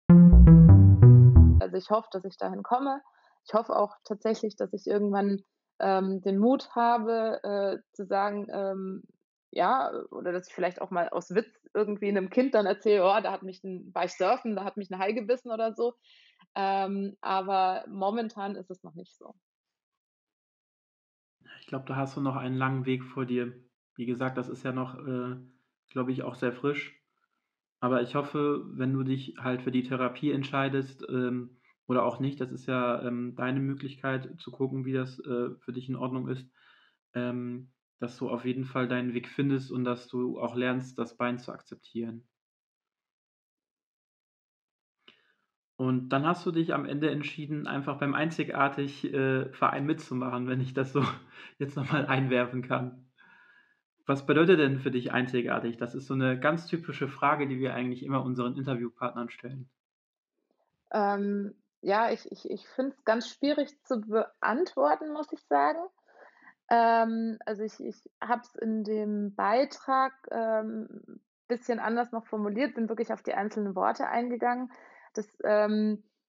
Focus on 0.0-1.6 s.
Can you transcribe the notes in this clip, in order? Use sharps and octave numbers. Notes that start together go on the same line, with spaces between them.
F3
B1
E3
G2
B2
E2